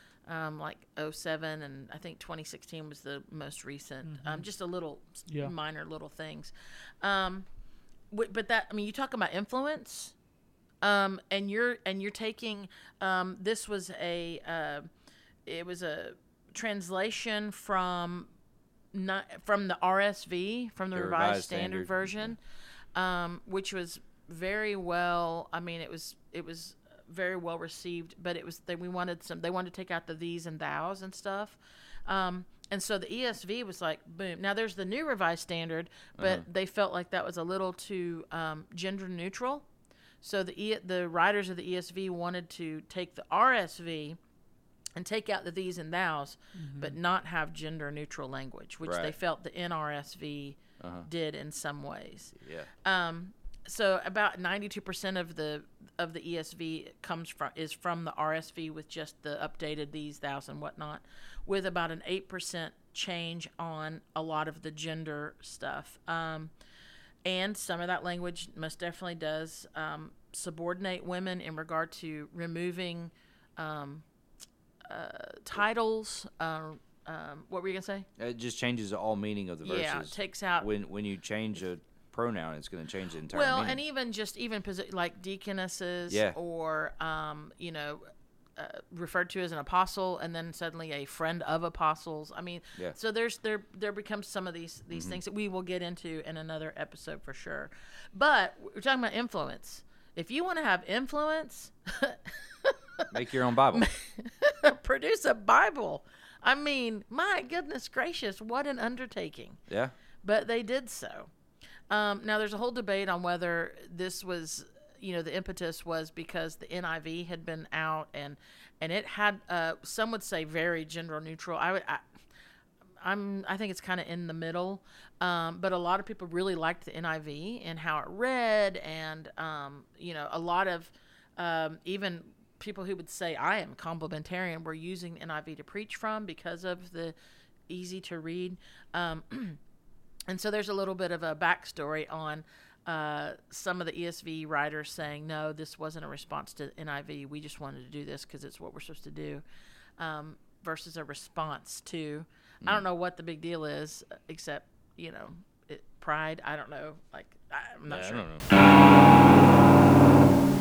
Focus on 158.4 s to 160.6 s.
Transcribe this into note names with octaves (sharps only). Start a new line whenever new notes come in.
G2 C#3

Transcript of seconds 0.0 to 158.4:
Um, like 07 and I think 2016 was the most recent. Um, just a little Yeah. minor little things. Um, but that I mean, you talk about influence um, and you're and you're taking um, this was a uh, it was a translation from not from the RSV from the, The Revised, Revised Standard, Standard, Version, um, which was very well. I mean, it was it was very well received, but it was they we wanted some they wanted to take out the these and thous and stuff. Um, and so the ESV was like boom. Now there's the new Revised Standard, but they felt like that was a little too um, gender neutral. So the e- the writers of the ESV wanted to take the RSV and take out the these and thous, but not have gender neutral language, which they felt the NRSV Uh-huh. did in some ways. Yeah. Um, so about 92% of the of the ESV comes from is from the RSV with just the updated these thous and whatnot, with about an 8% change on a lot of the gender stuff. Um, and some of that language most definitely does um, subordinate women in regard to removing um, uh, titles. Uh, um, what were you gonna say? It just changes all meaning of the verses. Yeah, it takes out when when you change a pronoun, it's going to change the entire well, meaning. and even just even posi- like deaconesses Yeah. or um, you know. Uh, referred to as an apostle and then suddenly a friend of apostles i mean Yeah. so there's there there becomes some of these these things that we will get into in another episode for sure but we're talking about influence if you want to have influence Make your own Bible. produce a bible i mean my goodness gracious what an undertaking yeah. but they did so. Um, now, there's a whole debate on whether this was, you know, the impetus was because the NIV had been out and and it had, uh, some would say, very gender neutral. I would. I, I'm. I think it's kind of in the middle, um, but a lot of people really liked the NIV and how it read, and um, you know, a lot of um, even people who would say I am complementarian were using NIV to preach from because of the easy to read. Um, and so there's a little bit of a backstory on uh, some of the ESV writers saying, no, this wasn't a response to NIV. We just wanted to do this because it's what we're supposed to do, um, versus a response to. I don't know what the big deal is, except you know, it, pride. I don't know. Like I'm not Yeah, I sure.